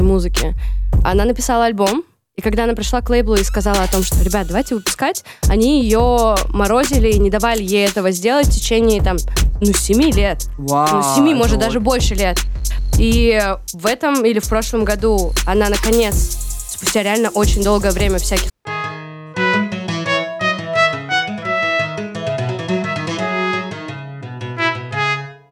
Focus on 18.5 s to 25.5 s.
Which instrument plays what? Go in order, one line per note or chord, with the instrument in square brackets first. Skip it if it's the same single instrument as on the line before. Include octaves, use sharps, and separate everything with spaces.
[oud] D#3 [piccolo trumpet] G#4
[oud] D#3
[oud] F#3 [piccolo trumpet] B4
[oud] G#3
F#3
E3
[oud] E3 [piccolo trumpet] C#5
[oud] F#3 [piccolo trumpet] D#5
[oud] E3
[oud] D#3 [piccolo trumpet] E5
[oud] C#3
[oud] E3 [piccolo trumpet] F#5
[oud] G#3
E3
[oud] F#3 [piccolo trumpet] E5
[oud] E3
D#3
G#3
E3
C#3
B2
F#3
E3
F#3
[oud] D#3 [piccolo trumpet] E5
[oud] D#3
E3
[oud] F#3 [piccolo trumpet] G#4
[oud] F#3
D#3
C#3
B2
B2
[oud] B2 [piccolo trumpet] E4
[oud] B2
[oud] C#3 [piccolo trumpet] G#4